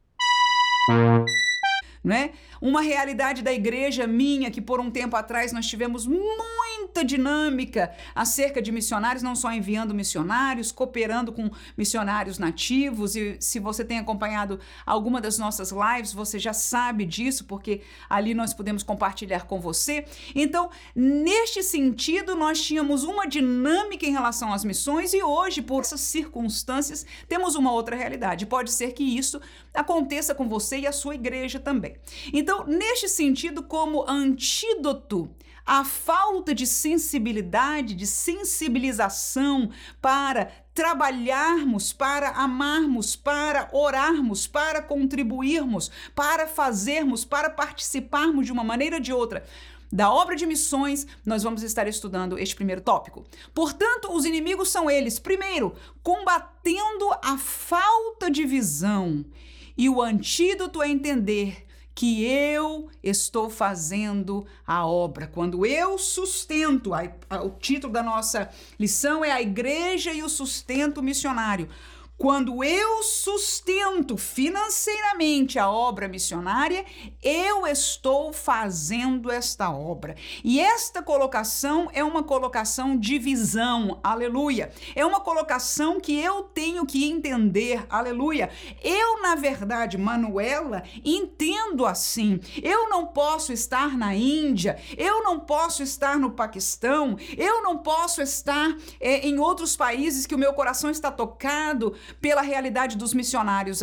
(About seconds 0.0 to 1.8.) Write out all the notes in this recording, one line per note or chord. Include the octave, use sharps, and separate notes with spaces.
B5
A#2
B6
G5